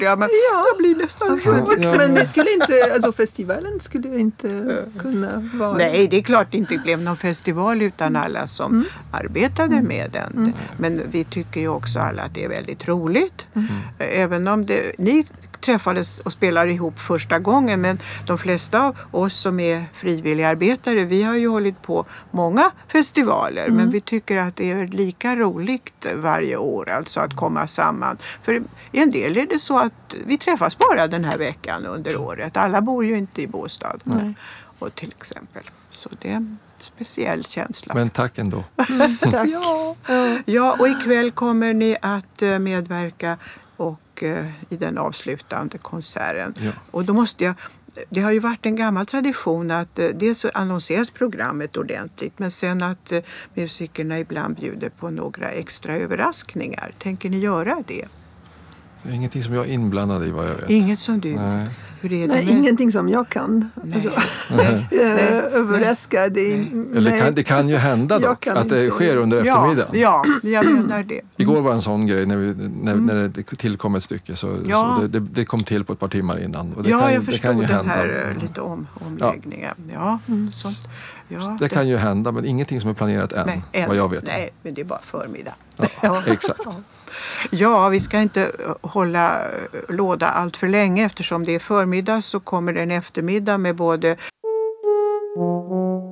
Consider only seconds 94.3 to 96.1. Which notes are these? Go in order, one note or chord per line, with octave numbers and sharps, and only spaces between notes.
A4
G#4
F3
F#3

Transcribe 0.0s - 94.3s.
Ja, men Ja, jag blir nästan. Ja, Men det skulle inte, alltså festivalen skulle inte kunna vara... Nej, det är klart det inte blev någon festival utan alla som Mm. arbetade med den. Men vi tycker ju också alla att det är väldigt roligt. Mm. Även om det, ni träffades och spelade ihop första gången men de flesta av oss som är frivilligarbetare vi har ju hållit på många festivaler Mm. men vi tycker att det är lika roligt varje år alltså att komma samman. För i en del är det så att vi träffas bara den här veckan under året. Alla bor ju inte i Båstad Nej. och till exempel. Så det är en speciell känsla. Men tack ändå. Tack. Ja. Ja. ja, och ikväll kommer ni att eh, medverka och, eh, i den avslutande konserten. Ja. Och då måste jag det har ju varit en gammal tradition att eh, dels så annonseras programmet ordentligt men sen att eh, musikerna ibland bjuder på några extra överraskningar. Tänker ni göra det? Det ingenting som jag är inblandad i vad jag vet. Inget som du? Nej. Det Nej, med- ingenting som jag kan. Nej. Alltså, Nej. eh, överraska. Det är, Eller det kan, det kan ju hända dock att det inte. sker under Ja, eftermiddagen. ja, jag menar det. Igår var en sån grej när, vi, när, när det tillkom ett stycke. Så, Ja. så det, det, det kom till på ett par timmar innan. Och det ja, kan, jag det förstod kan ju den hända. här eh, lite om, omläggningen. Ja, sånt. Ja, Det kan ju hända men ingenting som är planerat än. Nej, än- vad jag vet. Nej, men det är bara förmiddag. Ja, exakt. Ja, vi ska inte eh, hålla eh, låda allt för länge eftersom det är förmiddag så kommer det en eftermiddag med både